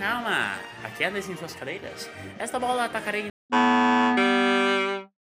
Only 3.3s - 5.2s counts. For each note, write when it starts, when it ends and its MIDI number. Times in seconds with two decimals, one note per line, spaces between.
3.53 4.12 45
3.53 4.98 59
4.17 5.00 55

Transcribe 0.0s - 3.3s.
calma. Aquelas em suas cadeiras. Esta bola atacarei